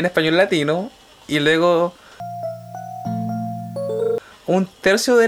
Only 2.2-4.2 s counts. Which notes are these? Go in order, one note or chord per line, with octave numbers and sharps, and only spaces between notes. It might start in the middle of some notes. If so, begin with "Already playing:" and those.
Already playing: A#2 F3 F5
E5
F#5
A#2 F3 A3 F5
F5
C#5
A4
A#4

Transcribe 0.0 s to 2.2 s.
español latino y luego